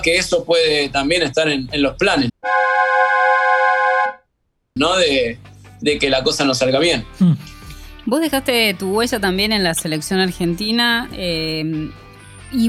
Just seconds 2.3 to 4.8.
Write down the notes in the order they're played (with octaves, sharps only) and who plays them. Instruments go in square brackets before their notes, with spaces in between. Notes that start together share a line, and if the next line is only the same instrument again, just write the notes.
[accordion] C5 F#5 G#5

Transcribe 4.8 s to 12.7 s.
¿no? De, de, que la cosa no salga bien. Hmm. Vos dejaste tu huella también en la selección argentina eh, y